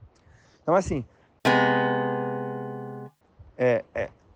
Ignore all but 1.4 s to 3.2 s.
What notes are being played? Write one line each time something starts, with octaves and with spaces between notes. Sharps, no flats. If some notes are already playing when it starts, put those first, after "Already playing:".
C3 G#3 B3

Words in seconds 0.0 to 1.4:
Então, assim,